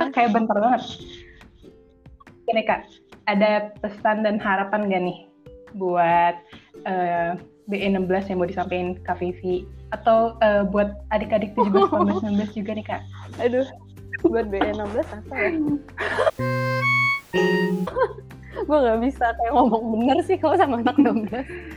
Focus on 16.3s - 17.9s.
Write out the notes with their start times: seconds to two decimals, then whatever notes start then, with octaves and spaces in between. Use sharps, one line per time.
16.39 B2 C5
16.82 C#6
17.34 F3 F#3 G#4 A#5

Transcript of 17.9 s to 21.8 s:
gue nggak bisa kayak ngomong bener sih kalau sama anak 16.